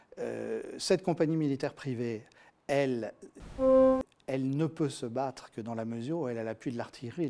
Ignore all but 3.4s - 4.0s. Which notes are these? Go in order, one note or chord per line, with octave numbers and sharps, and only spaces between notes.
C4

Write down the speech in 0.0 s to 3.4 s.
cette compagnie militaire privée, elle